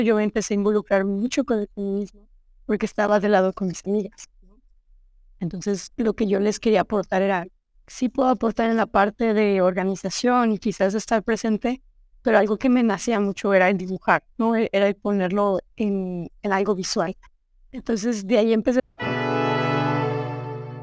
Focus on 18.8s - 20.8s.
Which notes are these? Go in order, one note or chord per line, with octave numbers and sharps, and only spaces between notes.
B2 D3 G#4 A4 B4 E5